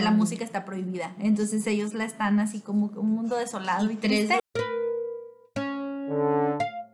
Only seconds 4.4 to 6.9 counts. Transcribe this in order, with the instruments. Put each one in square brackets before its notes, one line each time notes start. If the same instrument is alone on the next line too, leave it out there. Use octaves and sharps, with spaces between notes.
[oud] A#4 B4
C#4
[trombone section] D3
[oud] F5